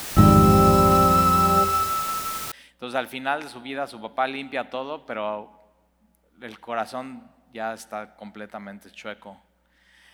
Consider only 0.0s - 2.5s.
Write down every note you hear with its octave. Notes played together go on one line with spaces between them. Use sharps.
A1 F2 G#2 D#3 G3 C4 G5 E6